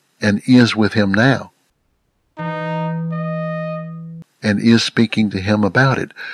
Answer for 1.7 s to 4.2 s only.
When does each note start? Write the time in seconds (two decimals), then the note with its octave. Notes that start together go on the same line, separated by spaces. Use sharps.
2.38 E3 D#4
3.11 D#5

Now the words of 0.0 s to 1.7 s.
and is with him now